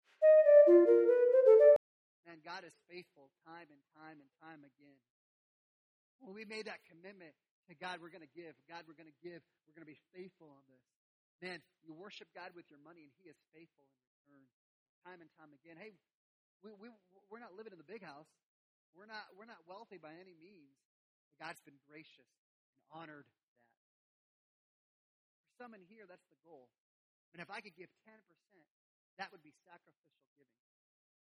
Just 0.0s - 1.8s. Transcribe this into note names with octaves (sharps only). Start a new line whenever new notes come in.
D#5
D5
F4
A#4
B4
C5
A4
D5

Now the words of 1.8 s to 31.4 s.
Man, God is faithful time and time and time again. When we made that commitment to God, we're going to give. God, we're going to give. We're going to be faithful on this. Man, you worship God with your money, and He is faithful in return, time and time again. Hey, we, we, we're not living in the big house. We're not, we're not wealthy by any means. But God's been gracious and honored that. For some in here, that's the goal. And if I could give 10%, that would be sacrificial giving.